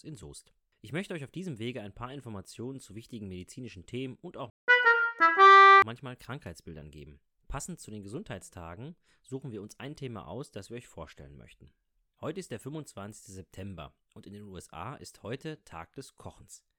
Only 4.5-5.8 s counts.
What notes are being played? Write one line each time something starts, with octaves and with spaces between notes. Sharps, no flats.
B4
A#4
E4
G4